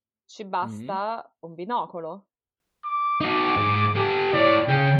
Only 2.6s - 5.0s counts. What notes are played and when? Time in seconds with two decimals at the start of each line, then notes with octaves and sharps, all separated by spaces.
2.85 D6
3.21 D#4 F#4 D6
3.56 G#2
3.95 G4 A4
4.33 E4 C#5 D5
4.68 C#3 G#4 G5